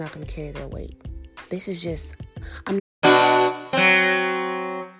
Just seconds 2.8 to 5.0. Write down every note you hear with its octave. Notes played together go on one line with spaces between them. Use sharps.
B2 D4 F#4
F#3 C4